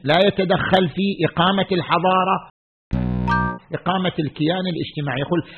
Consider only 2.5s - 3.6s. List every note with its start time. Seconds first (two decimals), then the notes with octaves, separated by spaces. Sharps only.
2.93 B1
3.28 A#5 D6 G6